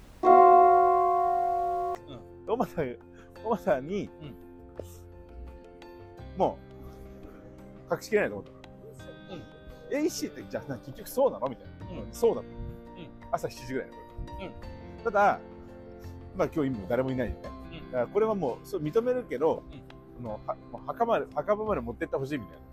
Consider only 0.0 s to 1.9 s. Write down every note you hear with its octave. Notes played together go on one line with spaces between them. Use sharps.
F#4 C5 F5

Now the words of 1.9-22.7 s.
おまた、おまたに、うん。もう、隠しきれないと思ったから。AC って、じゃあな結局そうなの？みたいな。うん。そうだと。朝7時ぐらいの頃。ただ、まあ今日今誰もいないよね。うん。だからこれはもう、そう認めるけど、うん。そのはもう墓まで、墓場まで持ってってほしいみたいな。